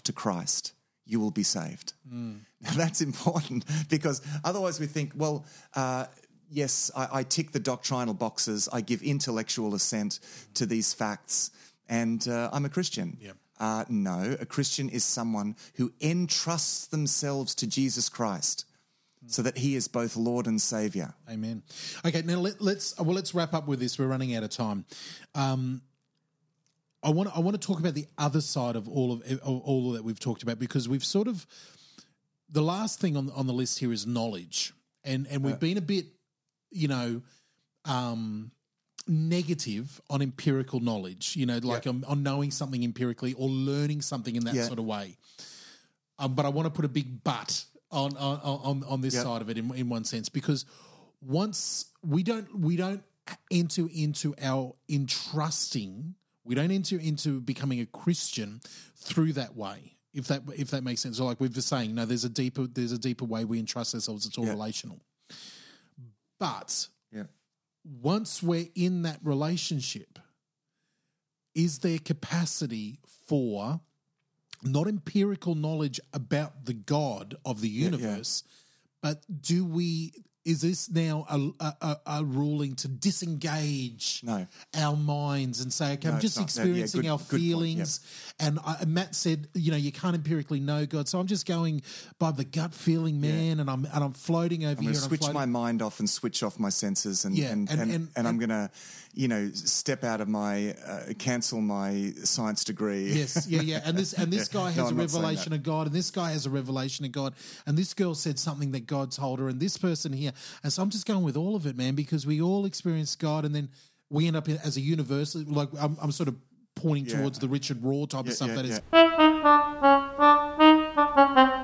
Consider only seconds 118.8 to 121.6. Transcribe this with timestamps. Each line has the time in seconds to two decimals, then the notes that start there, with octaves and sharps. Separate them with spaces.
118.94 E4
119.18 D#4
119.44 D4
119.83 C#4
120.20 D4
120.59 D#4
120.97 D4
121.17 C#4
121.36 C4